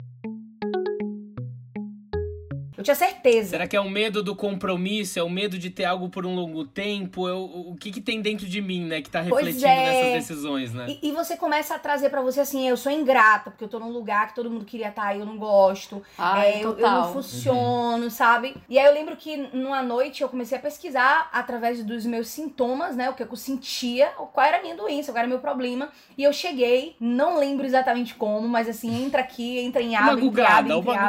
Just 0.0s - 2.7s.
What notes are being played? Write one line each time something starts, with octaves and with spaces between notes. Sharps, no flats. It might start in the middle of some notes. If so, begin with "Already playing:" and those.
Already playing: B2
A3
G#3 G#4
F#4
G#4
G#3
B2
G#3
E2 G#4
C#3